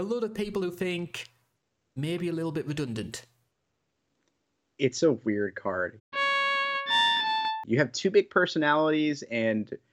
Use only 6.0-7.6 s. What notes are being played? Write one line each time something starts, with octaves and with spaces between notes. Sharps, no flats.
C#5
A#5 A6
A5